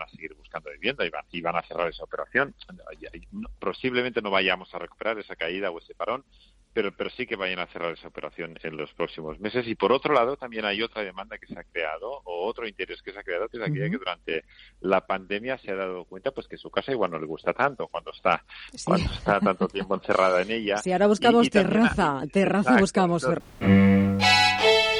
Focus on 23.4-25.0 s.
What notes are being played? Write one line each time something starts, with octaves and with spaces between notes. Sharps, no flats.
G2
F#5 G#5 B5 E6
A4 E5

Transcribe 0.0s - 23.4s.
a seguir buscando vivienda y van, y van a cerrar esa operación. Posiblemente no vayamos a recuperar esa caída o ese parón, pero, pero sí que vayan a cerrar esa operación en los próximos meses. Y por otro lado, también hay otra demanda que se ha creado, o otro interés que se ha creado, que es aquella que durante la pandemia se ha dado cuenta pues que su casa igual no le gusta tanto cuando está, cuando está tanto tiempo encerrada en ella. Sí, ahora buscamos terraza, terraza buscamos,